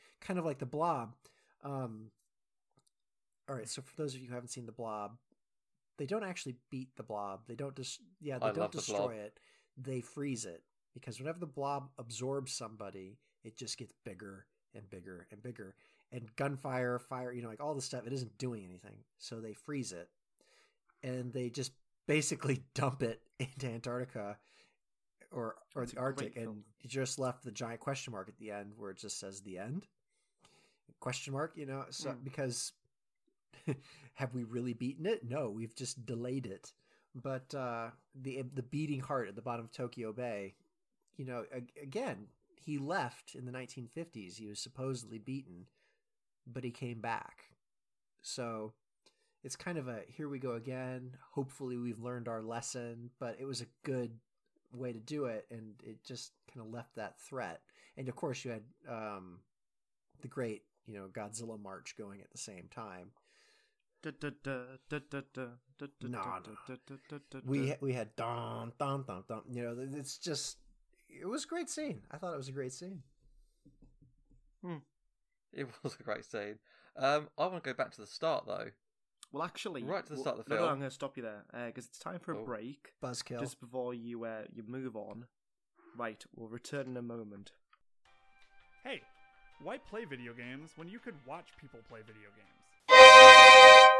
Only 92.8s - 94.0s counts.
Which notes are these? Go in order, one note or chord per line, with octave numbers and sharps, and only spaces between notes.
C5 D#5 G5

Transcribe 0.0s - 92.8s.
kind of like the Blob. Um, all right, so for those of you who haven't seen the Blob, they don't actually beat the Blob. They don't just yeah, they I don't love the destroy it. They freeze it because whenever the Blob absorbs somebody, it just gets bigger and bigger and bigger. And gunfire, fire, you know, like all the stuff, it isn't doing anything. So they freeze it, and they just basically dump it into Antarctica or or It's the Arctic, and you just left the giant question mark at the end where it just says the end question mark. You know, so Mm. because have we really beaten it? No, we've just delayed it. But uh, the the beating heart at the bottom of Tokyo Bay, you know, a- again, he left in the 1950s. He was supposedly beaten, but he came back. So it's kind of a here we go again. Hopefully, we've learned our lesson, but it was a good way to do it, and it just kind of left that threat. And of course, you had um, the great, you know, Godzilla march going at the same time. Da, da, da, da, da, da, da, da, No, da, no. da, da, da, da, we da. we had dum dum dum dum. You know, it's just it was a great scene. I thought it was a great scene. It was a great scene. Um, I want to go back to the start though. Well, actually, Right to the well- start of the no, no. I'm going to stop you there because it's time for a Oh. break. Buzzkill. Just before you uh, you move on, right? We'll return in a moment. Hey, why play video games when you could watch people play video games?